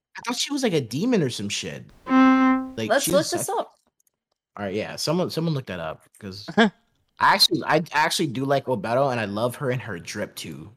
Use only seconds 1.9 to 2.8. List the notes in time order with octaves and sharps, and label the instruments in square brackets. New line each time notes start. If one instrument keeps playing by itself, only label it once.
[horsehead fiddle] C4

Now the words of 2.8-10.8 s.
Like Let's she's look a this up. All right, yeah. Someone, someone look that up because I actually, I actually do like Albedo, and I love her and her drip too.